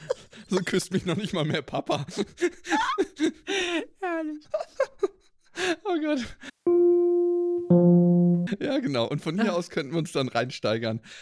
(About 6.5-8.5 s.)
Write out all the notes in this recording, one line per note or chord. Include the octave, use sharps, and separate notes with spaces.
F4
F3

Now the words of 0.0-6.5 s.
So küsst mich noch nicht mal mehr Papa. Herrlich. Oh Gott.